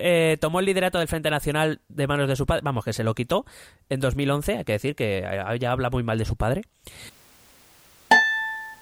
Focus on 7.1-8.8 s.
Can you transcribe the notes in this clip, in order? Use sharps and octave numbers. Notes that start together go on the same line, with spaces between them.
A5